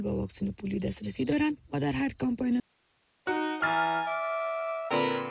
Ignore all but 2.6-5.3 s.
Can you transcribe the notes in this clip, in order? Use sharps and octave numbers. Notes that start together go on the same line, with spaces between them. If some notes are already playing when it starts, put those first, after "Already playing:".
D#4 F#4
E3 G#5 A#5 F6 A6
E5 D6
A#2 D3 C4 A#4 B4